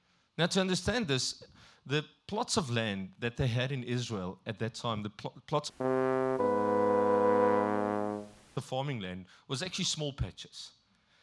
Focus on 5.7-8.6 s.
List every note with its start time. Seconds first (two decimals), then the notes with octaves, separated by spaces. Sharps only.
5.80 C3
6.39 G#2 B3 B4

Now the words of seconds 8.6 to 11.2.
of farming land, was actually small patches.